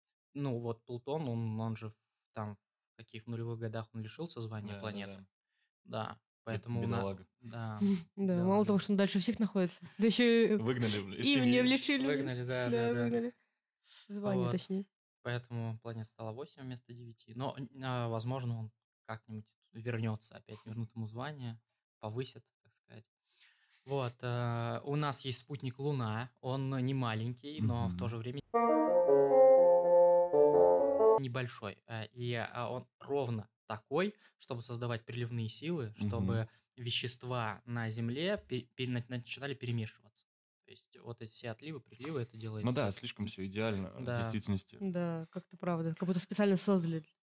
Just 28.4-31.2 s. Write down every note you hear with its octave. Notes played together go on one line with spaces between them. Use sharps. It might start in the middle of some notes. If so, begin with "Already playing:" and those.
A#3
D#4
F3
C#3
C4
F3
F3
D3
F2
C#4
A3